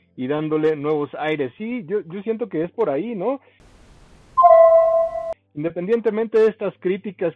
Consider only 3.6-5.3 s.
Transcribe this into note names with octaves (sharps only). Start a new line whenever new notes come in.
C6
F5
E5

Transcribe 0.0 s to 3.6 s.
y dándole nuevos aires. Sí, yo, yo siento que es por ahí, ¿no?